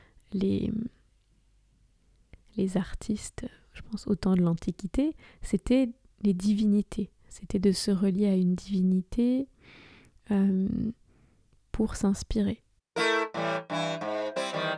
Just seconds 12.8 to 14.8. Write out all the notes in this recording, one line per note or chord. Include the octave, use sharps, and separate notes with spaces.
A3 E4 A#4
A2 E3 G3
G2 E3 E4
G#2
G3 C4 E4
E2 D#3 G3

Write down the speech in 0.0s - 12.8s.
les, les artistes, je pense au temps de l'Antiquité, c'était les divinités. C'était de se relier à une divinité euh, pour s'inspirer,